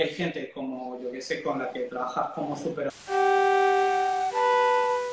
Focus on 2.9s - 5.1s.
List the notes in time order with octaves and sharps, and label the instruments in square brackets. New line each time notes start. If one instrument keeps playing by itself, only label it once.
[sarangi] G4 [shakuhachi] F#5
[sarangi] B4 [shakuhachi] A5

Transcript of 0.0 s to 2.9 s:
hay gente como yo que sé, con la que trabajas como súper